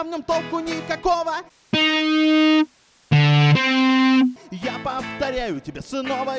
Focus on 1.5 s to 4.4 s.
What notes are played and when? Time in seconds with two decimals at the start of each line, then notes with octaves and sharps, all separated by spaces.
1.74 D#4
3.13 D3
3.55 C4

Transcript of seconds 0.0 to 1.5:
в нем толку никакого?